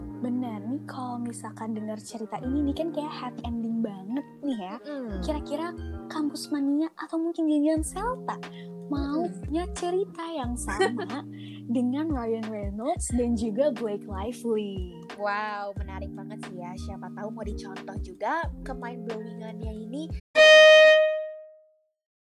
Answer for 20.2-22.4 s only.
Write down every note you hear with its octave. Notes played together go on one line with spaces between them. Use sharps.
D#5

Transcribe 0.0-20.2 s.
Benar nih kalau misalkan dengar cerita ini nih kan kayak happy ending banget nih ya. Hmm. Kira-kira kampus mania atau mungkin jajan Selta maunya cerita yang sama dengan Ryan Reynolds dan juga Blake Lively. Wow, menarik banget sih ya. Siapa tahu mau dicontoh juga ke mind blowingannya ini